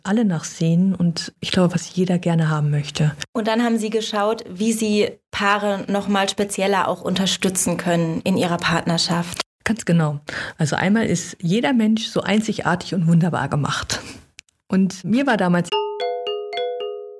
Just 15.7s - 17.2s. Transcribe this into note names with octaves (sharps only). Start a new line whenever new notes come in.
G#4 A5
B4 F5
G#4
B4 F5
G#4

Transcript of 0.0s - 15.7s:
alle nachsehen und ich glaube, was jeder gerne haben möchte. Und dann haben Sie geschaut, wie Sie Paare nochmal spezieller auch unterstützen können in ihrer Partnerschaft. Ganz genau. Also einmal ist jeder Mensch so einzigartig und wunderbar gemacht. Und mir war damals